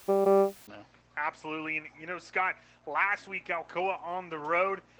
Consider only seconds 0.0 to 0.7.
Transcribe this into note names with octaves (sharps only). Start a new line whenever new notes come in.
G3
G3